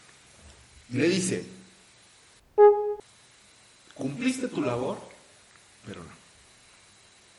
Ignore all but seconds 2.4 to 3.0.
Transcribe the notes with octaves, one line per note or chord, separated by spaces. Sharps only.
G#4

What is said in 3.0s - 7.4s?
cumpliste tu labor, pero no.